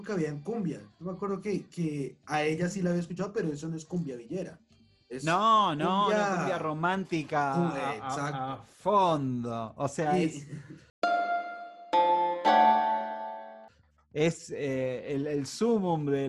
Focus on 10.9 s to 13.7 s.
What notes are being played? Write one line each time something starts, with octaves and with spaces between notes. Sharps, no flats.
F5
F3
A3 G4 C#5 F#5